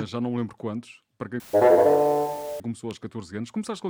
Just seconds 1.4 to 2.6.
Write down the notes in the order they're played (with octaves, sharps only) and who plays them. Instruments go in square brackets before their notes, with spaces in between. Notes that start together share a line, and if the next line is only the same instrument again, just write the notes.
[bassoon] G#2
B2
F2
G2
D3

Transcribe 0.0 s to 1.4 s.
já não me lembro quantos para quem